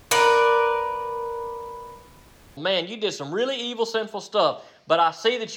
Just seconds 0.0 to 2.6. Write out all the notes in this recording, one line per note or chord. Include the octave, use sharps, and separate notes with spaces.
A#4 B4 D5